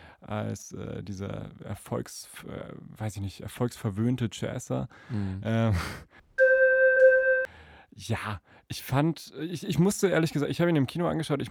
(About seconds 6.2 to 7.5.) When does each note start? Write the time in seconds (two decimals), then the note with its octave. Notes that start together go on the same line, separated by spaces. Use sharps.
6.39 C5
7.00 C5